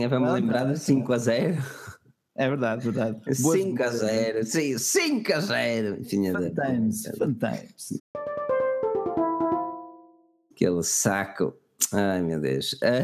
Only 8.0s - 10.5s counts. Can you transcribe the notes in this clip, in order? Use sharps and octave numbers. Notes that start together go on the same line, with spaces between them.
D5
D5
D5
C5
C5
A4
G4
F4
E4
E4
F4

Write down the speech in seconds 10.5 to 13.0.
Aquele saco. Ai meu Deus.